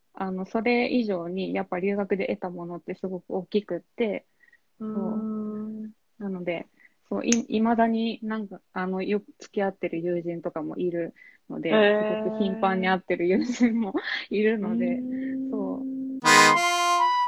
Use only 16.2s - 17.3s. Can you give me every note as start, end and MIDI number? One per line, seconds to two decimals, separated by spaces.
16.25 16.50 51
16.25 16.50 56
16.25 16.50 59
16.25 16.75 84
16.55 17.03 65
16.98 17.23 83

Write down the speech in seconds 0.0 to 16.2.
あの、それ以上にやっぱ留学で得たものってすごく大きくって、うん。なので、そう、い、未だになんか、あの、よく付き合ってる友人とかもいるので、へー。すごく頻繁に会ってる友人もいるので、そうう